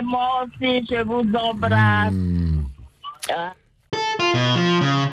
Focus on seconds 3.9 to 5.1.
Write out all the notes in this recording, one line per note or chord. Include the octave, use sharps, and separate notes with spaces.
A4
F4
B2
F3
C#3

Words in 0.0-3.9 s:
moi aussi, je vous embrasse. Ah.